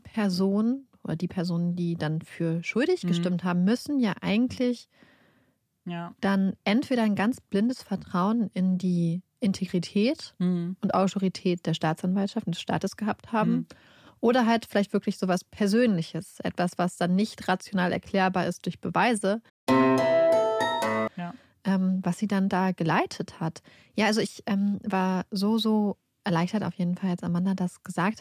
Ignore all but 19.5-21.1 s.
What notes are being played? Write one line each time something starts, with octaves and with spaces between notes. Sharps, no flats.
C3
E3
A4
A#5
A2